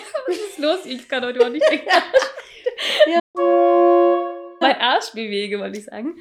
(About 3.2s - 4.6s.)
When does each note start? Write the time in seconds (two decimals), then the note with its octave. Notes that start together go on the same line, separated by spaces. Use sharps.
3.37 F4 C#5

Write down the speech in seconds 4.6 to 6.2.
Mein Arsch bewege, wollte ich sagen.